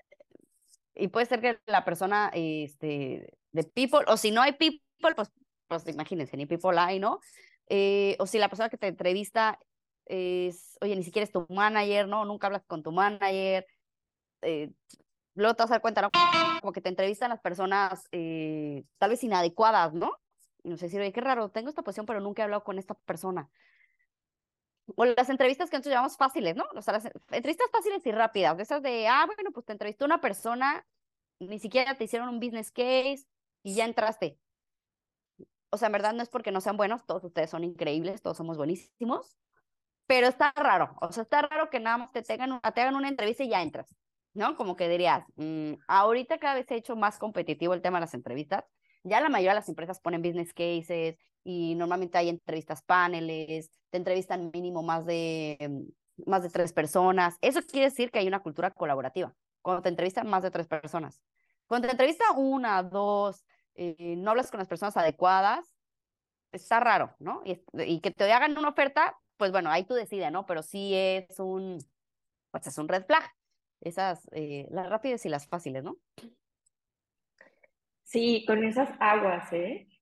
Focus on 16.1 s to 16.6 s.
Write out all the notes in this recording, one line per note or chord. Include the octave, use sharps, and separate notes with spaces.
F4
E4